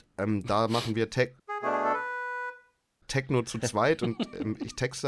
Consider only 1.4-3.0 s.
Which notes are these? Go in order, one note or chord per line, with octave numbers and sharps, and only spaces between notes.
G#4
B2 A3 D4 G#4
G#4
A4
B4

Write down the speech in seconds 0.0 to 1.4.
ähm, da machen wir Te